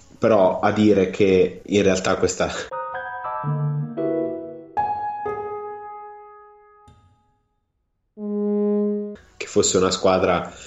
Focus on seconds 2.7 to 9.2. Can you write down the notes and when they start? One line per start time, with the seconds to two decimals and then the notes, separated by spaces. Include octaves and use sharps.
2.71 C5 A#5 D#6 F#6
2.94 F#5 B5 G6 G#6
3.24 D#5 A5 B5 D6 E6
3.44 D3 A#3
3.83 A#3
3.97 E4 F#4 G4 A#4 B4 E5
4.77 G#5
5.25 G#4
8.19 G#3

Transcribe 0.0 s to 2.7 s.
Però a dire che in realtà questa